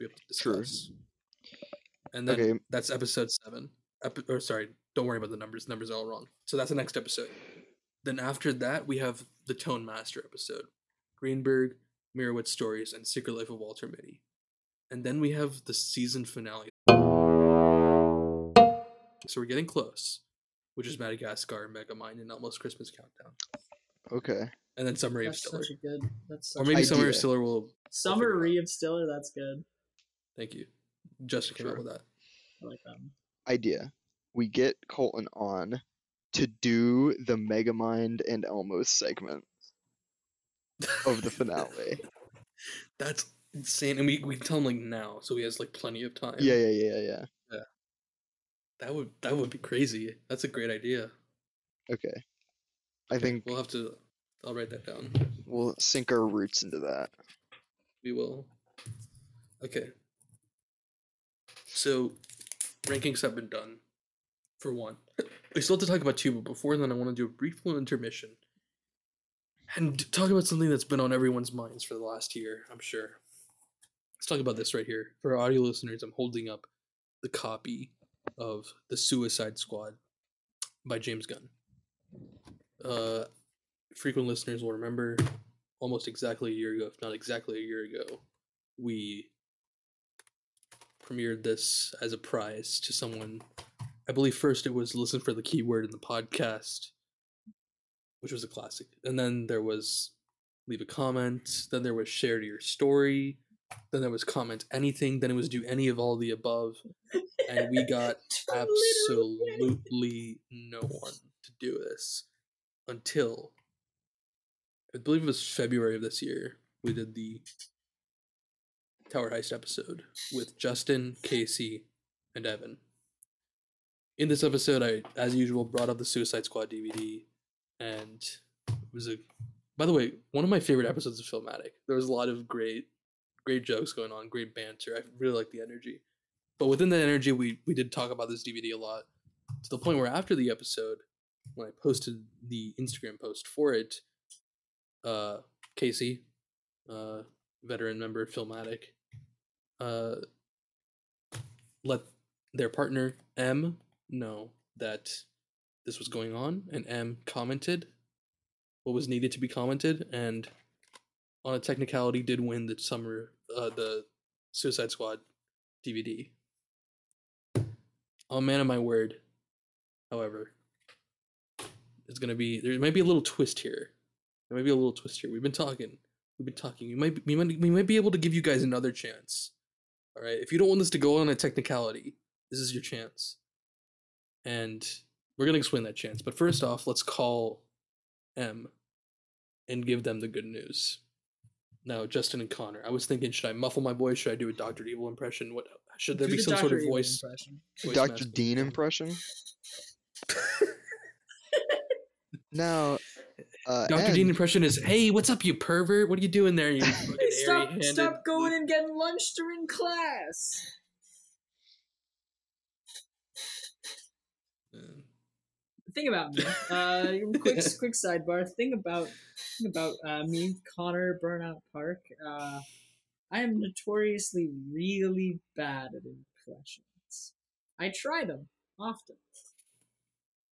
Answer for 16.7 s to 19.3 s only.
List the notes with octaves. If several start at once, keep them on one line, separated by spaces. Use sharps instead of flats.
E2 A#2
A#3